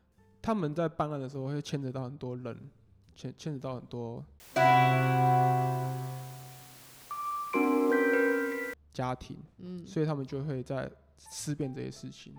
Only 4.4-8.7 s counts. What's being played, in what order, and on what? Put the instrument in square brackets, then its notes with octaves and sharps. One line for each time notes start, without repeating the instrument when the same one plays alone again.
[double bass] C3 [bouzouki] E4 F#4
[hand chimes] D6
C4 D4 F#4 A#4 C6 D7
C#4 A#4 B4 G6 B6
B4
B6